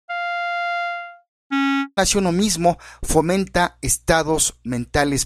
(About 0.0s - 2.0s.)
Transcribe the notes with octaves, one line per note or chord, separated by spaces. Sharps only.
F5
C#4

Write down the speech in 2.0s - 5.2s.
hacia uno mismo fomenta estados mentales